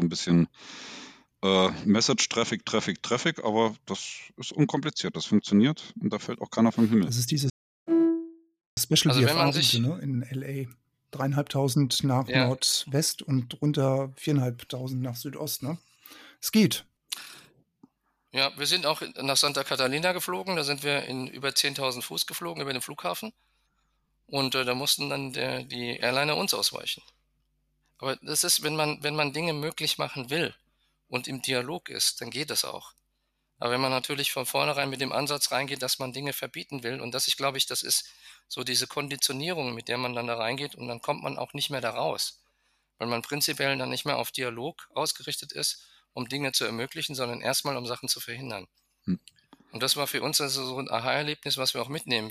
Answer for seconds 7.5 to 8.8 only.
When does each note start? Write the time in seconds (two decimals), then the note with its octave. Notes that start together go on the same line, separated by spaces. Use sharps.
7.88 E4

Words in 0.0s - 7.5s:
ein bisschen äh, Message, Traffic, Traffic, Traffic, aber das ist unkompliziert, das funktioniert und da fällt auch keiner vom Himmel. Das ist diese